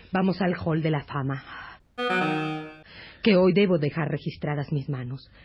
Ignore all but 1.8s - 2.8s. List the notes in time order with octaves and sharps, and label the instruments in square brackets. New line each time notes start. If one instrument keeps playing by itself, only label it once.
[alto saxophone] B3
F#3
D#3